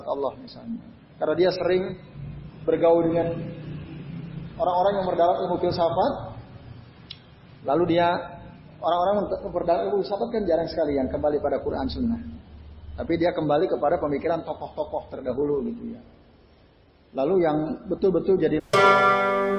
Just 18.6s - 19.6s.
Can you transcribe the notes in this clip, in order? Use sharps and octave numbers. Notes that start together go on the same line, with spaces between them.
G3 B3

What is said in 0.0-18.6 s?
Allah misalnya. Karena dia sering bergaul dengan orang-orang yang berdalam ilmu filsafat, lalu dia orang-orang yang berdalam ilmu filsafat kan jarang sekali yang kembali pada Quran Sunnah. Tapi dia kembali kepada pemikiran tokoh-tokoh terdahulu gitu ya. Lalu yang betul-betul jadi